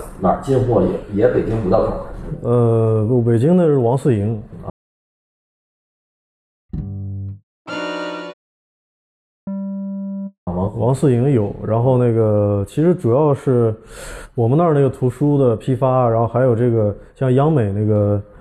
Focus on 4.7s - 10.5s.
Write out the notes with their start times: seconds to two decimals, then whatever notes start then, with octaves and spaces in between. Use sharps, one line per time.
6.73 G2 D3
7.68 F3 D4 D#4 F#4 B4 D5 F6
9.47 G3